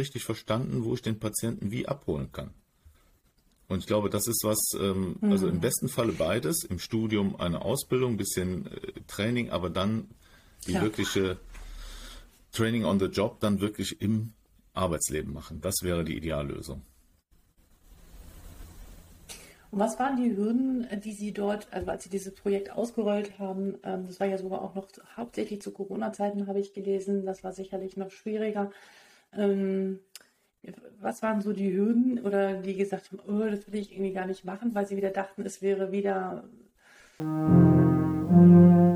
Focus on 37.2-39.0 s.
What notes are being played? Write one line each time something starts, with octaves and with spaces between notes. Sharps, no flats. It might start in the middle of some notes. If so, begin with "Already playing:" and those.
Already playing: D#3
F2 C3
G2 F3